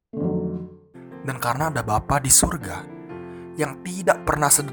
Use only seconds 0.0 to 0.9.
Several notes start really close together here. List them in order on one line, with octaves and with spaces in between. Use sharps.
A3 D3 F2 F#3 D#3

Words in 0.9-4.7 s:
Dan karena ada Bapak di surga yang tidak pernah